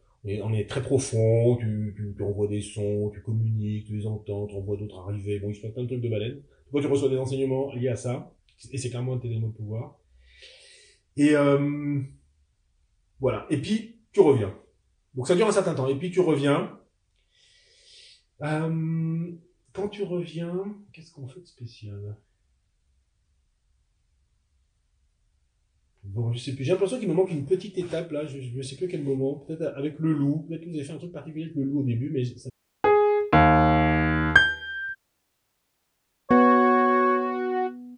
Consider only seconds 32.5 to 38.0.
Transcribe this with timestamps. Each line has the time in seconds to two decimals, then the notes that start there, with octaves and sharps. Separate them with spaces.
32.84 G#4
33.33 D#2
34.36 G6
36.31 B3 F#4 C#5